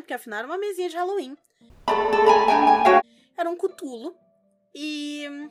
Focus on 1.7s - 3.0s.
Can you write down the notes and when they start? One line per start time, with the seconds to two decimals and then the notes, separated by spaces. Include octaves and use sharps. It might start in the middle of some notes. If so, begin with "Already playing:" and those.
1.88 A4 D5 B5
2.13 A4
2.26 G#5 A#5 B5
2.48 D4 G5 G#5
2.67 G#5
2.85 F#4 C#5 F5 G5